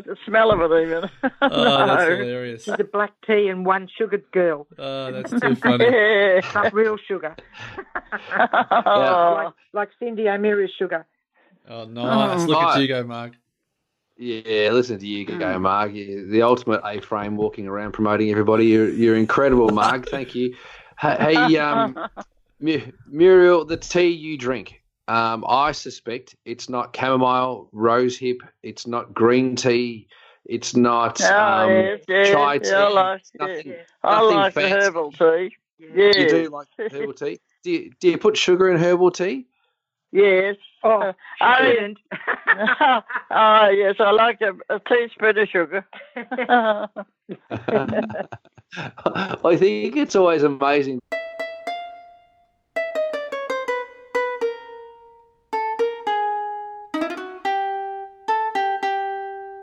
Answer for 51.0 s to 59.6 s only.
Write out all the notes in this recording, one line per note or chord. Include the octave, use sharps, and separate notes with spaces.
E5
E5
F5
E5
D#5
D5
C#5
C5
B4
B4
A#4
A4
A#4
G#4
D#4
E4
F4
F#4
G4
A4
G4
G4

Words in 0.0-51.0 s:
the smell of it even. Oh, that's hilarious. She's a black tea and one sugared girl. Oh, that's too funny. Yeah. Not real sugar. Oh. like, like Cyndi O'Meara's sugar. Oh, nice. Look at you go, Mark. Yeah, listen to you go, Mark. You're the ultimate A-frame walking around promoting everybody. You're, you're incredible, Mark. Thank you. Hey, um, Muriel, the tea you drink, um, I suspect it's not chamomile, rosehip, it's not green tea, it's not Oh, um, yes, yes, chai tea. I like, nothing, yeah. I like the fancy. herbal tea. Yeah. You do like herbal tea? Do you, do you put sugar in herbal tea? Yes. Oh, I- didn't. oh, yes, I like a, a teaspoon of sugar. I think it's always amazing